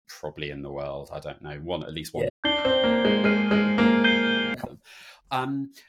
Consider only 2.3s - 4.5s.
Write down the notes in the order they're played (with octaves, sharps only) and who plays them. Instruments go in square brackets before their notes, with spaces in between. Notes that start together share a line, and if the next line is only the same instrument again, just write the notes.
[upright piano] D4 [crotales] G6 C7 G7
[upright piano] C4
A#3
G#3
[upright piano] G#3 [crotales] F6 C7 D#7 G7
[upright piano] G#3
A#3
[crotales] G6 C7 D#7 G7